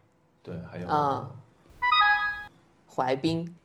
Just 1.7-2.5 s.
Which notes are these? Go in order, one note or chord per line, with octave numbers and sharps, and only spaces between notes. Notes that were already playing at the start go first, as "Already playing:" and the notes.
B5
D#6
G#5